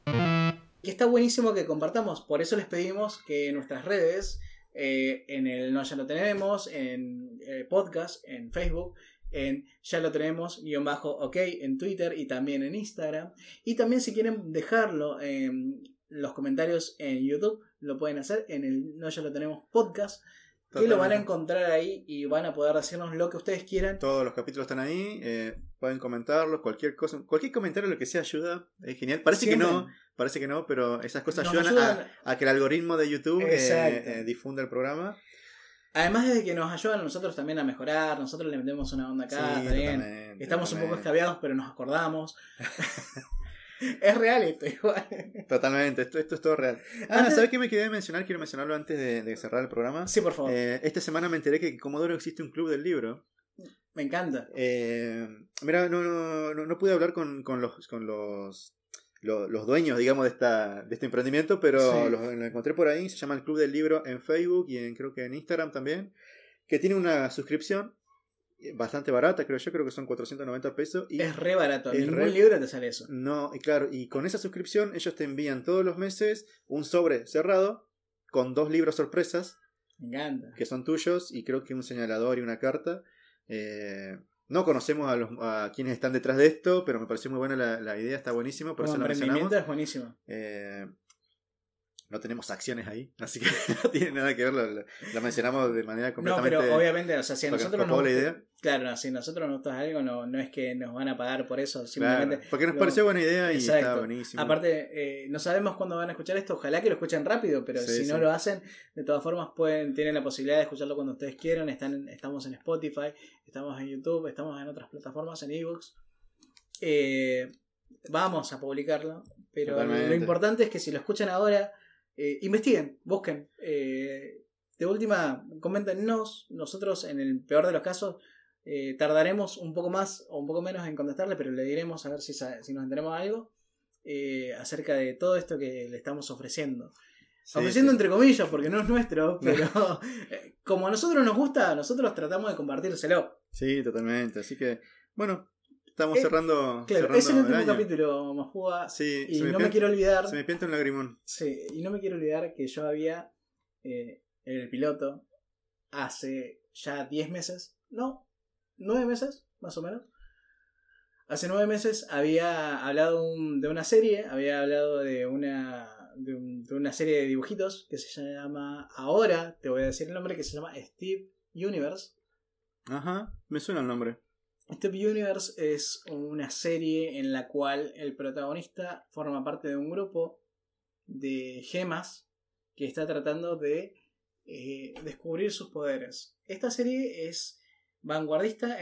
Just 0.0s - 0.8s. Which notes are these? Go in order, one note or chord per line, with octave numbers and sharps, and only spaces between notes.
D3
A#2
F3
E3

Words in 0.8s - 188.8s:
que está buenísimo que compartamos. Por eso les pedimos que en nuestras redes, eh, en el No Ya Lo Tenemos, en eh, podcast, en Facebook, en Ya Lo Tenemos, guion bajo, ok, en Twitter y también en Instagram. Y también si quieren dejarlo en los comentarios en YouTube, lo pueden hacer en el No Ya Lo Tenemos podcast. Que lo van a encontrar ahí y van a poder decirnos lo que ustedes quieran. Todos los capítulos están ahí. eh, pueden comentarlos. Cualquier cosa. Cualquier comentario, lo que sea, ayuda. Es genial. Parece Siempre. que no. Parece que no, pero esas cosas ayudan, ayudan. A, a que el algoritmo de YouTube eh, eh, difunda el programa. Además de que nos ayudan a nosotros también a mejorar, nosotros le metemos una onda acá, Sí, está bien. totalmente, Estamos un poco escabeados, pero nos acordamos. es real esto, igual. Totalmente, esto, esto es todo real. Ah, Antes- ¿sabes qué me quedé de mencionar? Quiero mencionarlo antes de, de cerrar el programa. Sí, por favor. Eh, esta semana me enteré que en Comodoro existe un club del libro. Me encanta. Eh, mira, no, no, no, no pude hablar con, con los, con los, lo- los, dueños, digamos, de, esta, de este emprendimiento, pero Sí. lo, lo encontré por ahí. Se llama el Club del Libro en Facebook y en, creo que en Instagram también. Que tiene una suscripción bastante barata, creo yo, creo que son 490 pesos. Y Es re barato. es En ningún re- libro te sale eso. no, y claro, y con esa suscripción ellos te envían todos los meses un sobre cerrado con dos libros sorpresas Me encanta. que son tuyos y creo que un señalador y una carta. Eh, no conocemos a, los, a quienes están detrás de esto, pero me pareció muy buena la, la idea, está buenísimo, por eso la mencionamos. es buenísimo. Eh, no tenemos acciones ahí, así que no tiene nada que ver, la mencionamos de manera No, completamente... pero obviamente, o sea, si a nosotros nos gusta- idea. Claro, no, si a nosotros nos gusta algo, no, no es que nos van a pagar por eso, Claro, simplemente. porque nos lo- pareció buena idea y Exacto. está buenísimo. Aparte, eh, no sabemos cuándo van a escuchar esto, ojalá que lo escuchen rápido, pero Sí, si no lo hacen, de todas formas pueden, tienen la posibilidad de escucharlo cuando ustedes quieran. Están, estamos en Spotify, estamos en YouTube, estamos en otras plataformas, en ebooks. Eh, vamos a publicarlo, pero Totalmente. lo importante es que si lo escuchan ahora, eh, investiguen, busquen. eh, de última, coméntenos. Nosotros, en el peor de los casos, eh, tardaremos un poco más o un poco menos en contestarle, pero le diremos a ver si, si nos enteramos algo eh, acerca de todo esto que le estamos ofreciendo. Sí, ofreciendo sí. entre comillas, porque no es nuestro, pero como a nosotros nos gusta, nosotros tratamos de compartírselo. Sí, totalmente. Así que, bueno, estamos Eh, cerrando, Claro, cerrando es el último capítulo, Majúa, Sí, y me, no me quiero olvidar. se me pienta un lagrimón. Sí, y no me quiero olvidar que yo había eh, en el piloto hace ya 10 meses, no, 9 meses, más o menos. Hace 9 meses había hablado un- de una serie, había hablado de una, de, un- de una serie de dibujitos que se llama, ahora te voy a decir el nombre, que se llama Steve Universe. Ajá, me suena el nombre. Step Universe es una serie en la cual el protagonista forma parte de un grupo de gemas que está tratando de eh, descubrir sus poderes. Esta serie es vanguardista